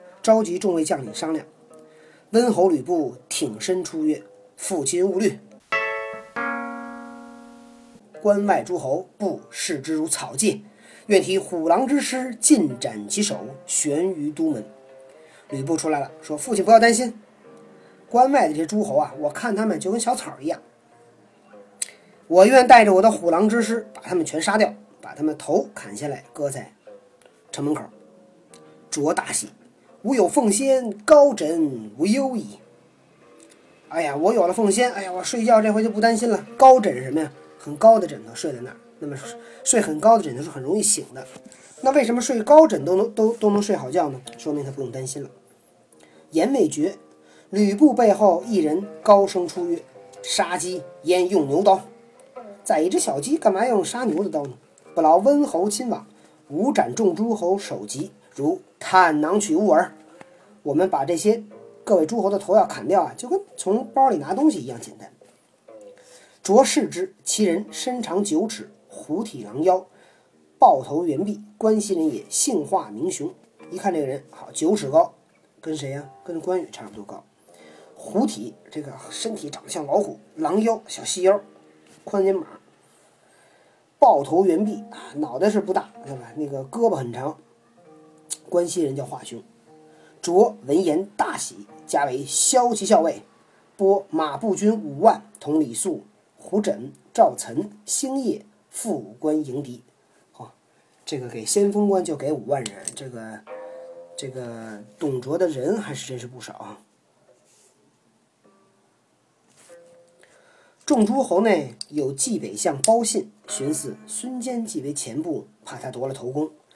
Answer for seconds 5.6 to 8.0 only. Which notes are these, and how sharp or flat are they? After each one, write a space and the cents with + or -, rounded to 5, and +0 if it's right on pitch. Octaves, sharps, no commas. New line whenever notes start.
A4 +0 C#5 +0 E5 +0
A#3 +20 C#4 -10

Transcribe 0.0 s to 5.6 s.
召集众位将领商量。温侯吕布挺身出曰：“父亲勿虑，